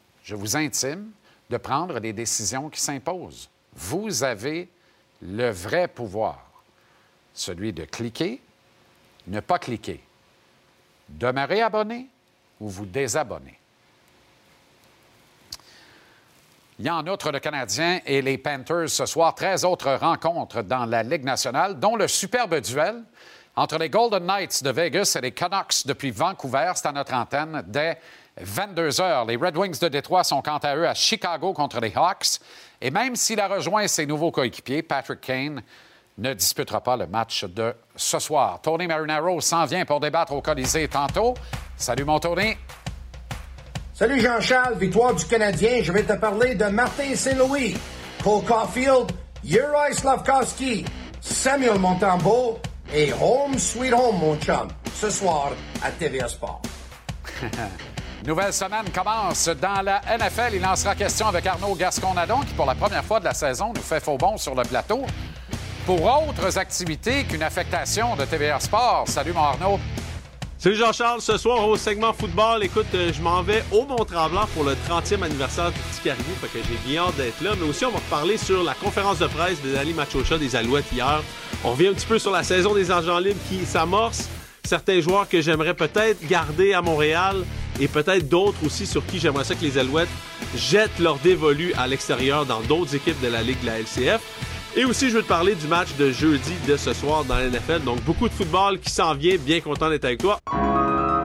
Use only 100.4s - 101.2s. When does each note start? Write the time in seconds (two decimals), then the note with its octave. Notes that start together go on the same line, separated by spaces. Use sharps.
100.47 C#6
100.51 C#2 C#3 E3 B5
100.64 C#6
100.75 D#6
100.88 D#6
100.98 E6
101.09 D#6